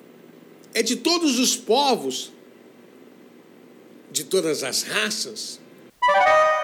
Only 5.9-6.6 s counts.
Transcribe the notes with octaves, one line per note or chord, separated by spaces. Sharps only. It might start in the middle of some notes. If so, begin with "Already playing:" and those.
B5
D5
G5
F#5
D#5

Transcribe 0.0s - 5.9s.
É de todos os povos, de todas as raças,